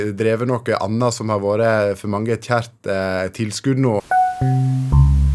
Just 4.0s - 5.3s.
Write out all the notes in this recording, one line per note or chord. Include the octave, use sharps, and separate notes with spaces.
F#5
C3
C#2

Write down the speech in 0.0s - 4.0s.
drevet noe annet som har vært for mange et kjært eh, tilskudd nå.